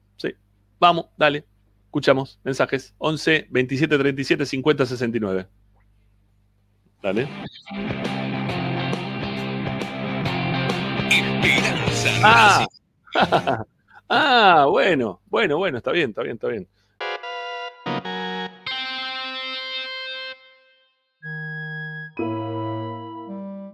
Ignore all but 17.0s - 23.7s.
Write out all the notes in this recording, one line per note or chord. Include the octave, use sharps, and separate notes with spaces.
F#4 G#4 B4 C5 D5 F5
B4 F5
C#3 F3 F#3 A#3 B3 D#4
F#3 A#4 G#5
C5 G5
D#3 G#6
A2 A#3 E4 B5 D#7
G3